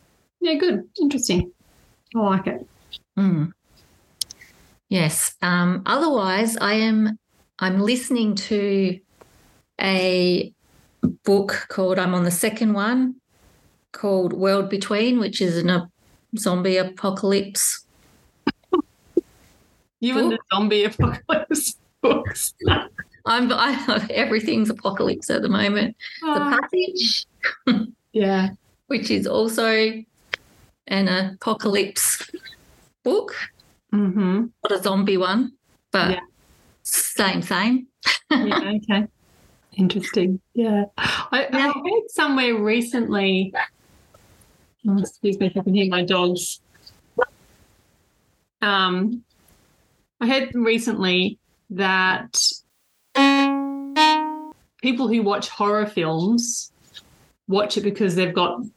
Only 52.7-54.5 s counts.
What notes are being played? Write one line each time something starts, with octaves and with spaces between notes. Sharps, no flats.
C#4
D#4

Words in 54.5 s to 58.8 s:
people who watch horror films watch it because they've got